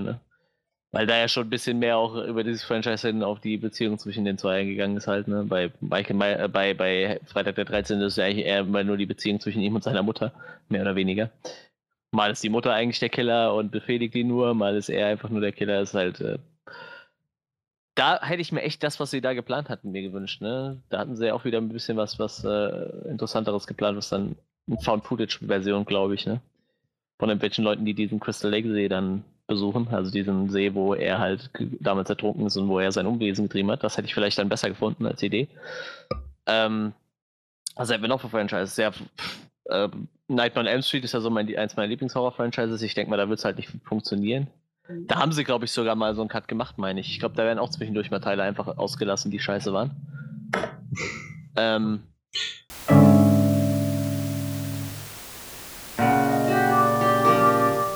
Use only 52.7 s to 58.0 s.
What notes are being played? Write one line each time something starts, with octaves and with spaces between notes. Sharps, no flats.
G#2 D3 C#4 D5 E5
A#2 C#3 F#5
D#5
F#4 G4
D5
G4
F3 G4 A#4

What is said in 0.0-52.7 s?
ne? Weil da ja schon ein bisschen mehr auch über dieses Franchise hin auf die Beziehung zwischen den zwei eingegangen ist halt, ne? Bei, Michael, äh, bei, bei Freitag der 13. ist ja eigentlich eher nur die Beziehung zwischen ihm und seiner Mutter, mehr oder weniger. Mal ist die Mutter eigentlich der Killer und befehligt ihn nur, mal ist er einfach nur der Killer. Ist halt. Äh da hätte ich mir echt das, was sie da geplant hatten, mir gewünscht. Ne? Da hatten sie ja auch wieder ein bisschen was, was äh, Interessanteres geplant, was dann eine Found-Footage-Version, glaube ich, ne? Von irgendwelchen Leuten, die diesen Crystal Lake-See dann besuchen, also diesen See, wo er halt damals ertrunken ist und wo er sein Unwesen getrieben hat. Das hätte ich vielleicht dann besser gefunden als Idee. Ähm, also hätten wir noch für Franchise. Sehr äh, Nightmare on Elm Street ist ja so mein, eins meiner Lieblings-Horror-Franchises. Ich denke mal, da wird es halt nicht funktionieren. Da haben sie, glaube ich, sogar mal so einen Cut gemacht, meine ich. Ich glaube, da werden auch zwischendurch mal Teile einfach ausgelassen, die scheiße waren. Ähm,